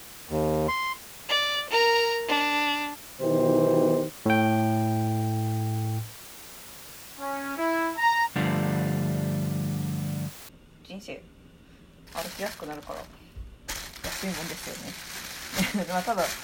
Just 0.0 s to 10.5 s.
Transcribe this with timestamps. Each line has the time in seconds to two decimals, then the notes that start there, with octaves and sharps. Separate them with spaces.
0.29 D#2
0.68 C6
1.29 D5
1.70 A#4 A#5
2.28 D4
3.21 B1 B2 D#3 E3 G4 C5
4.26 A2 G5
7.19 C#4
7.57 E4
7.97 A#5
8.36 G2 D3 F3 G3 A3 D4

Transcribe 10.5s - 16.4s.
人生歩きやすくなるから安いもんですよね。まあただ